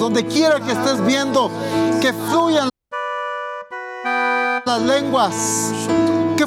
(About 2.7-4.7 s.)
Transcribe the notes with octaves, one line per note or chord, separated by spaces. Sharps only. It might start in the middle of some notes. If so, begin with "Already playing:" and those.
B4 D5
F#4 B4 B5
B3 G5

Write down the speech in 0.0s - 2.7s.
donde quiera que estés viendo, que fluyan